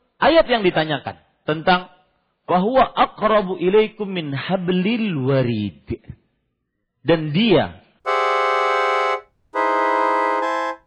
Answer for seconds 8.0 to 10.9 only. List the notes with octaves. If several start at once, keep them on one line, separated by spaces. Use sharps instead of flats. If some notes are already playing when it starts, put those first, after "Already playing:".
G4 G#4 C5 D5 E5 F#5
D#4 E4 G#4 B4 C5
E4 C5 G#5 A5